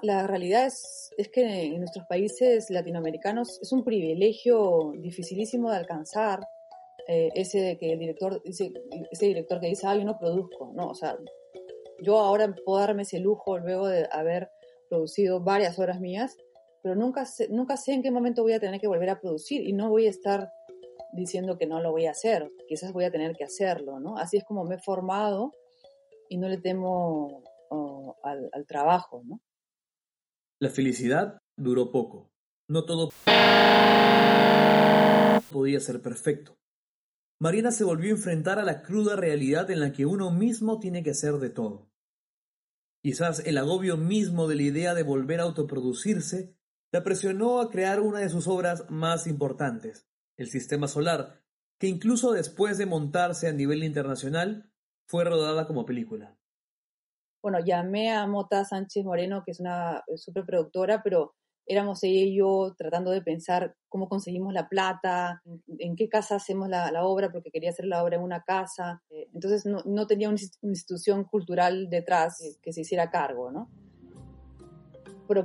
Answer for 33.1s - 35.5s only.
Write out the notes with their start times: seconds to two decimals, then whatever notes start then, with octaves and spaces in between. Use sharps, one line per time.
33.28 G#3 A#3